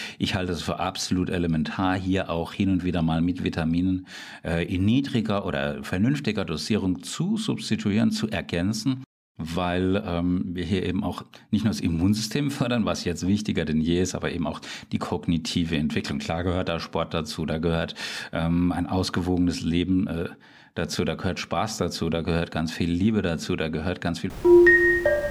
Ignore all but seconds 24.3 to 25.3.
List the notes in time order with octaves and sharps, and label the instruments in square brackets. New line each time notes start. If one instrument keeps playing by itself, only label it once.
[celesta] F4
A#6
D5